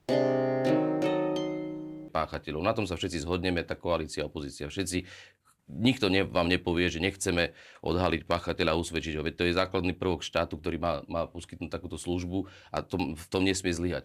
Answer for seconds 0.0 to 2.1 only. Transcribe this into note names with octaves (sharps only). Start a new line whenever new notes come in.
C3 G#3 D4 C6
D#3 F#3 C4
F#3 A4 D#5
C6